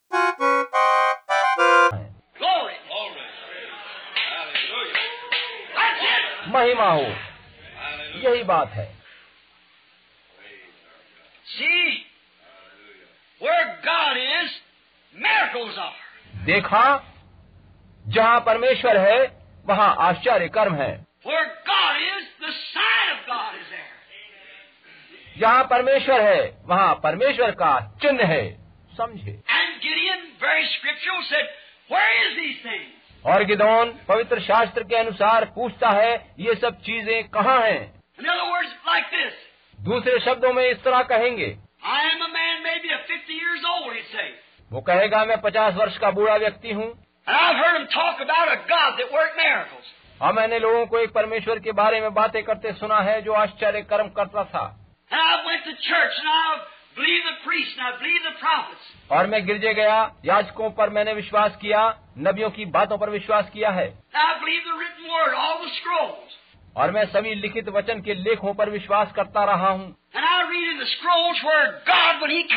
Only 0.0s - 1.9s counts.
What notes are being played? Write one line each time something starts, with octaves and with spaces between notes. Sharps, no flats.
F4 F#4 F#5 G#5 C#6
C#4 B4 C#6
C5 D#5 F#5 G5 C6 C#6
D5 E5 F#5 G5 B5 D6
F#5 G5 C6
F4 B4 C5 D6 F6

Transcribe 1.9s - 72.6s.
हैं. महिमा हो यही बात है See, where God is, miracles are. देखा जहाँ परमेश्वर है वहाँ आश्चर्य कर्म है। जहाँ परमेश्वर है वहाँ परमेश्वर का चिन्ह है। समझे? और गिदौन पवित्र शास्त्र के अनुसार पूछता है ये सब चीज़ें कहाँ हैं? दूसरे शब्दों में इस तरह कहेंगे आई एम अ मैन वो कहेगा मैं पचास वर्ष का बूढ़ा व्यक्ति हूँ। और हाँ, मैंने लोगों को एक परमेश्वर के बारे में बातें करते सुना है जो आश्चर्य कर्म करता था। और मैं गिरजे गया याचकों पर मैंने विश्वास किया नबियों की बातों पर विश्वास किया है। और मैं सभी लिखित वचन के लेखों पर विश्वास करता रहा हूँ।